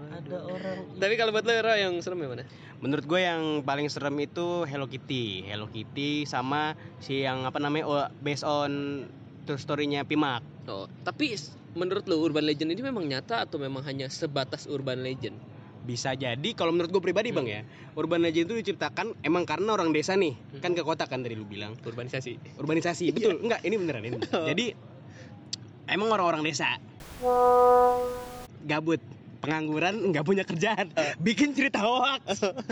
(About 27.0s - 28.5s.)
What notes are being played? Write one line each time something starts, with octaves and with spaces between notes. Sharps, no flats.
B3